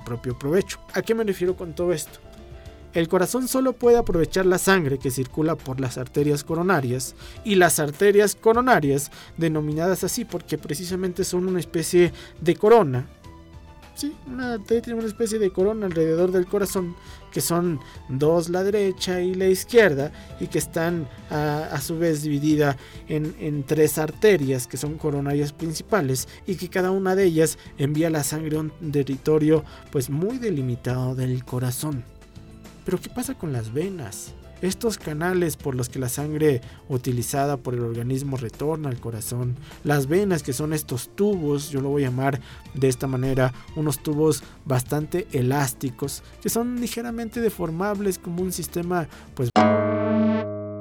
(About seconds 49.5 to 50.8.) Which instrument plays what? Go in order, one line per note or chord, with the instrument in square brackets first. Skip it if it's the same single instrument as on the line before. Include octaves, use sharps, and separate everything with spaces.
[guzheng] G#2 [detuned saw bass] A3 [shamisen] D#4 E4 F#5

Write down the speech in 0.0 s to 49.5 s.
propio provecho. ¿A qué me refiero con todo esto? El corazón solo puede aprovechar la sangre que circula por las arterias coronarias y las arterias coronarias, denominadas así porque precisamente son una especie de corona. Sí, una, tiene una especie de corona alrededor del corazón, que son dos la derecha y la izquierda, y que están a, su vez dividida en, en, tres arterias, que son coronarias principales, y que cada una de ellas envía la sangre a un territorio pues muy delimitado del corazón. Pero ¿qué pasa con las venas? Estos canales por los que la sangre utilizada por el organismo retorna al corazón, las venas que son estos tubos, yo lo voy a llamar de esta manera, unos tubos bastante elásticos, que son ligeramente deformables como un sistema pues